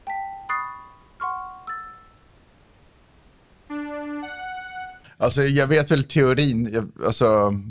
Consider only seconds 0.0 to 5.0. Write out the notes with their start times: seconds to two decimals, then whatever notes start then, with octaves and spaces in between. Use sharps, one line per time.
0.07 G5 A5 B6
0.49 B5 C#6 D#6 F#6 A6 C7
1.20 F#5 C6 C#6 F6
1.67 E6 A6
3.70 D4
4.22 F#5